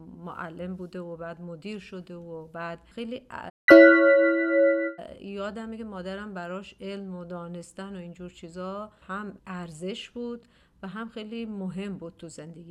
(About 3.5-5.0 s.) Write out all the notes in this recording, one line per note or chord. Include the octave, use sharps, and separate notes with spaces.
E4 C#5 F6 F#6 B6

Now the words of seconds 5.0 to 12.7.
یادمه که مادرم براش علم و دانستن و اینجور چیزا هم ارزش بود و هم خیلی مهم بود تو زندگی.